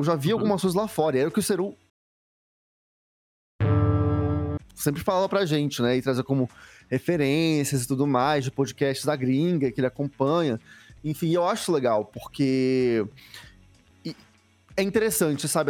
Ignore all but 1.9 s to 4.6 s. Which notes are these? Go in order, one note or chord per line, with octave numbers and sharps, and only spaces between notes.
F2 G#2 D3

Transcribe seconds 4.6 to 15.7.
sempre falava pra gente, né? E trazia como referências e tudo mais, de podcasts da gringa que ele acompanha. Enfim, eu acho legal, porque é interessante, sabe?